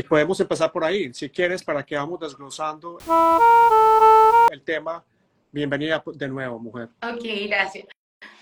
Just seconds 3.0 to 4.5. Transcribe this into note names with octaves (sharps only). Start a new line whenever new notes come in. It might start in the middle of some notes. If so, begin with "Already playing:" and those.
E4
A#4
A4
A4
A#4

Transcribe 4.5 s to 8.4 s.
el tema. Bienvenida de nuevo, mujer. Ok, gracias.